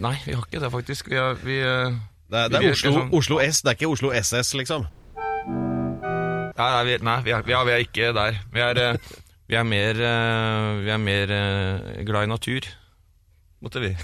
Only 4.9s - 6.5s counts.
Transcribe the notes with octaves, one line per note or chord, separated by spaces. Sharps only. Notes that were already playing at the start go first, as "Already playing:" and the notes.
A4 G5
E2 C3 G3 B3 E4
A#2 E3 G4 D#5 F#5